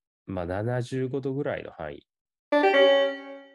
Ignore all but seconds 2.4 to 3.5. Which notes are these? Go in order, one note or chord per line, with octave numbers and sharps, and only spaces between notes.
D4
G4
C#4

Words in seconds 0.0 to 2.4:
まあ、75度ぐらいの範囲